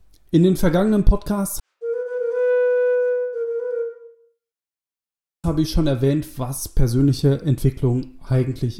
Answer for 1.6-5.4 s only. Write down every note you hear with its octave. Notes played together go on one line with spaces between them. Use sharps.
A#4
B4
B4
A#4
B4
A#4
A#4
B4
A#4